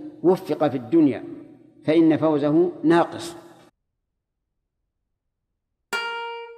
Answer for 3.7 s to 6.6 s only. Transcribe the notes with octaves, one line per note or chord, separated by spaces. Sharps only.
A#4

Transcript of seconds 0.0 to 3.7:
وفق في الدنيا فإن فوزه ناقص